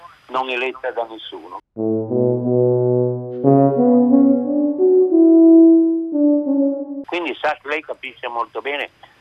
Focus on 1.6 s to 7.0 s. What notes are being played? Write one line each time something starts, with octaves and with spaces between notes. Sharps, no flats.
A2
B2
B2
C#3
B3
C#4
D4
F#4
E4
D4
C#4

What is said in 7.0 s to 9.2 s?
Quindi sa lei capisce molto bene